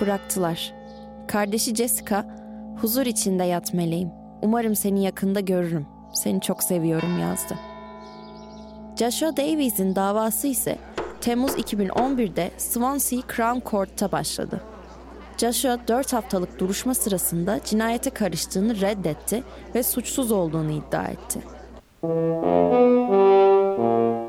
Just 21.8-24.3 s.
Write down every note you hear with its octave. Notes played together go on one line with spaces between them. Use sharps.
E3
F2
B3
G3
A#2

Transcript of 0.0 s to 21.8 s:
bıraktılar. Kardeşi Jessica, huzur içinde yat meleğim. Umarım seni yakında görürüm. Seni çok seviyorum yazdı. Joshua Davies'in davası ise Temmuz 2011'de Swansea Crown Court'ta başladı. Joshua 4 haftalık duruşma sırasında cinayete karıştığını reddetti ve suçsuz olduğunu iddia etti.